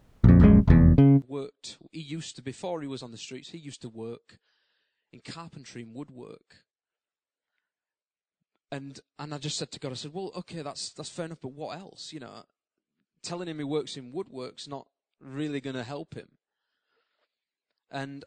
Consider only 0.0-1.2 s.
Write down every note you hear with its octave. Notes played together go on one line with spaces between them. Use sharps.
A#1 F2
D#1 A#1 F#2 G#3
F1 E2
C#3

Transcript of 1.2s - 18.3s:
worked, he used to, before he was on the streets, he used to work in carpentry and woodwork. And, and I just said to God, I said, well, okay, that's, that's fair enough, but what else? You know, telling him he works in woodwork's not really going to help him. And